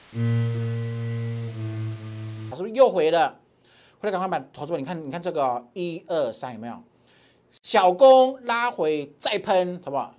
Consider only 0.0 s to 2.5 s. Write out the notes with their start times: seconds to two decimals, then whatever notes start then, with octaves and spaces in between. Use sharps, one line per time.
0.14 A#2
0.59 A#2
1.52 A2
1.99 A2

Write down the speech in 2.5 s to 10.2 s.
是不是又回了？回来赶快买，投资，你看，你看这个一二三有没有？小攻拉回再喷，好不好？